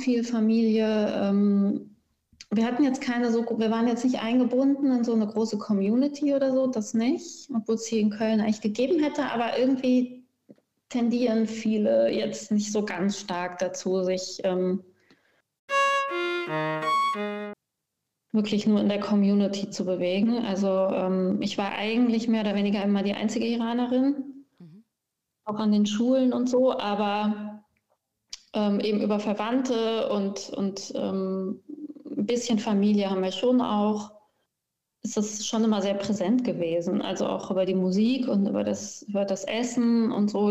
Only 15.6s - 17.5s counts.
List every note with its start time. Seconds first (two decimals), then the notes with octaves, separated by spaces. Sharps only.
15.70 C#5
16.10 F4
16.49 D#3
16.84 C#6
17.16 G#3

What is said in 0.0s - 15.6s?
viel Familie. Ähm, wir hatten jetzt keine so, wir waren jetzt nicht eingebunden in so eine große Community oder so, das nicht, obwohl es hier in Köln eigentlich gegeben hätte, aber irgendwie tendieren viele jetzt nicht so ganz stark dazu, sich ähm,